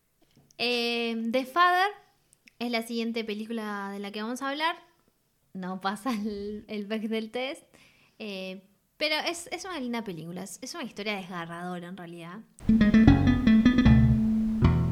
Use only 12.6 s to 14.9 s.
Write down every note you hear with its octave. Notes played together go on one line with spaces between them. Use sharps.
A3
G#3
A3
F#1 F#2 C#3 C#4
B3
A3
B3
B3
C#2 B2 A3
E2 B2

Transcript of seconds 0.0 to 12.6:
Eh, The Father es la siguiente película de la que vamos a hablar. No pasa el, el del test. Eh, pero es, es, una linda película. Es, es, una historia desgarradora en realidad.